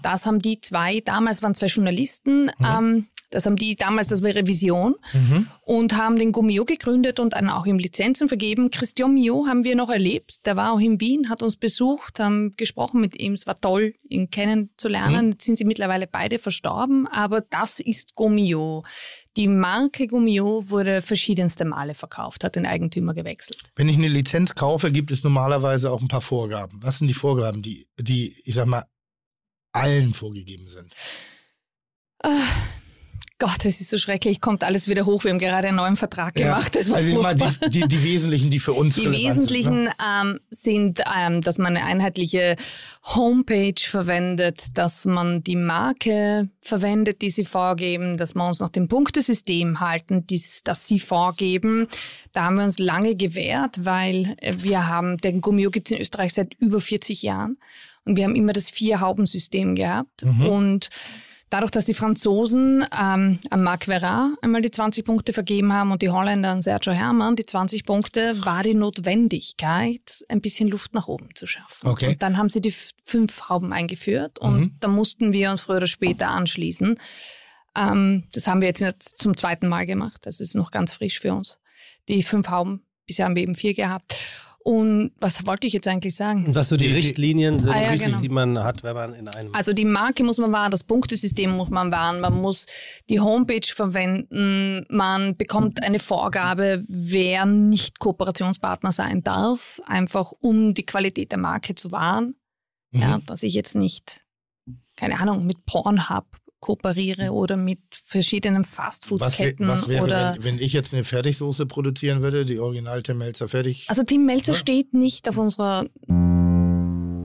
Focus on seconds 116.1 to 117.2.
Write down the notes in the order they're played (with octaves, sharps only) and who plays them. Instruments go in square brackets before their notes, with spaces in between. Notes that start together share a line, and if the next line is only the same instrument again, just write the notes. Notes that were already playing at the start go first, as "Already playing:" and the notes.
Already playing: [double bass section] F2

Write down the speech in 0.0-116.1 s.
Das haben die zwei, damals waren zwei Journalisten, ähm, das haben die damals, das wäre Vision, Mhm. und haben den Gummio gegründet und dann auch ihm Lizenzen vergeben. Christian Mio haben wir noch erlebt. Der war auch in Wien, hat uns besucht, haben gesprochen mit ihm. Es war toll, ihn kennenzulernen. Jetzt sind sie mittlerweile beide verstorben, aber das ist Gummio. Die Marke Gummio wurde verschiedenste Male verkauft, hat den Eigentümer gewechselt. Wenn ich eine Lizenz kaufe, gibt es normalerweise auch ein paar Vorgaben. Was sind die Vorgaben, die, die ich sag mal, allen vorgegeben sind? Gott, es ist so schrecklich, kommt alles wieder hoch. Wir haben gerade einen neuen Vertrag gemacht. Das war also immer die, die, die wesentlichen, die für uns Die wesentlichen Sind, ne? ähm, sind, ähm, dass man eine einheitliche Homepage verwendet, dass man die Marke verwendet, die sie vorgeben, dass wir uns nach dem Punktesystem halten, dies, das sie vorgeben. Da haben wir uns lange gewehrt, weil äh, wir haben, den Gummio gibt es in Österreich seit über 40 Jahren und wir haben immer das Vier-Hauben-System gehabt und Dadurch, dass die Franzosen ähm, an Marc Verrat einmal die 20 Punkte vergeben haben und die Holländer an Sergio Herrmann die 20 Punkte, war die Notwendigkeit, ein bisschen Luft nach oben zu schaffen. Okay. Und dann haben sie die fünf Hauben eingeführt und da mussten wir uns früher oder später anschließen. Ähm, das haben wir jetzt nicht zum zweiten Mal gemacht. Das ist noch ganz frisch für uns. Die fünf Hauben, bisher haben wir eben vier gehabt. Und was wollte ich jetzt eigentlich sagen? Und was so die, Die- Richtlinien sind, Ah, ja, die- genau. die man hat, wenn man in einem Also die Marke muss man wahren, das Punktesystem muss man wahren, man muss die Homepage verwenden, man bekommt eine Vorgabe, wer nicht Kooperationspartner sein darf, einfach um die Qualität der Marke zu wahren. Mhm. Ja, dass ich jetzt nicht, keine Ahnung, mit Pornhub kooperiere oder mit verschiedenen Was, wär- Fastfood-Ketten was wäre, oder wenn, wenn ich jetzt eine Fertigsoße produzieren würde, die Original Tim Melzer fertig? also Tim Melzer Ja. steht nicht auf unserer